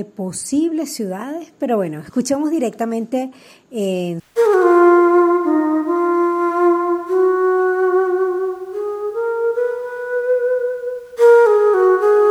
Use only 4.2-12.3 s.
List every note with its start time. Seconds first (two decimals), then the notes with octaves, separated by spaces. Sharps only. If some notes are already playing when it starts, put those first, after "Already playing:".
4.37 A#4
4.46 G#4
4.54 F#4
4.62 F4
5.44 D#4
5.86 F4
7.08 F#4
8.73 G#4
9.14 A#4
9.55 B4
11.19 A#4
11.46 G#4
11.74 F#4
12.00 G#4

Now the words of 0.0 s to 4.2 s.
posibles ciudades, pero bueno, escuchamos directamente en